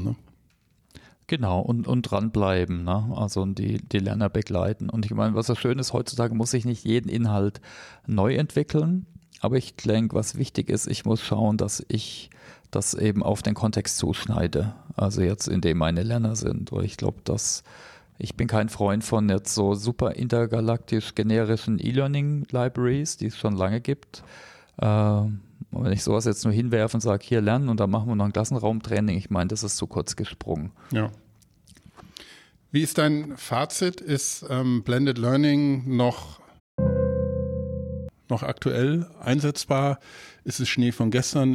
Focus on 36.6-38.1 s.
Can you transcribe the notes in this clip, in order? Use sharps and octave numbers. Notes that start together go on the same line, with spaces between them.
E2 C3 E3 G3 C5
B4
C5